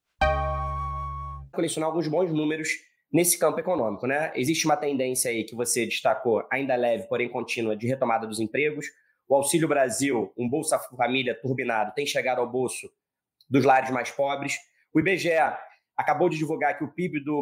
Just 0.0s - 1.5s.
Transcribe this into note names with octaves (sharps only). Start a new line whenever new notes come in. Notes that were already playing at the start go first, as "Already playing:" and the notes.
C#2 D#5 G5 C#6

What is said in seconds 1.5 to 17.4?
colecionar alguns bons números nesse campo econômico, né? Existe uma tendência aí que você destacou, ainda leve, porém contínua, de retomada dos empregos. O Auxílio Brasil, um Bolsa Família turbinado, tem chegado ao bolso dos lares mais pobres. O IBGE acabou de divulgar que o PIB do